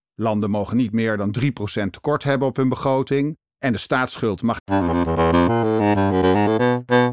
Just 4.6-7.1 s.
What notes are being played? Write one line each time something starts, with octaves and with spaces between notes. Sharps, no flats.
G2
F2
E2
F2
E2
E2
F2
A#2
A2
G#2
G2
F#2
F#2
G#2
A2
B2
B2